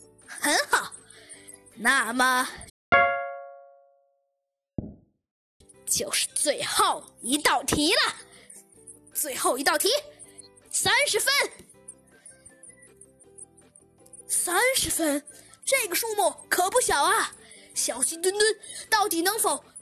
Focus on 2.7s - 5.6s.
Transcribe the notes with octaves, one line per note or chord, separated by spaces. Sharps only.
C#5 F5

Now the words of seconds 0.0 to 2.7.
：“很好。”那么